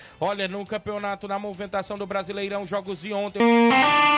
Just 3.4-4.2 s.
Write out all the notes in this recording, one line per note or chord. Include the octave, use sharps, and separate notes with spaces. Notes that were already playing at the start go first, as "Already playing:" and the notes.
Already playing: A#3
C4
D4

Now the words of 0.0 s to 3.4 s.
Olha, no campeonato, na movimentação do Brasileirão, jogos de ontem,